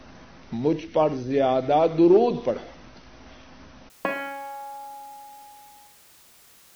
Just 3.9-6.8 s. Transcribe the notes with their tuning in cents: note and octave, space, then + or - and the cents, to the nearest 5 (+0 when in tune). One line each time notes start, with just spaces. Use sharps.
C#4 +0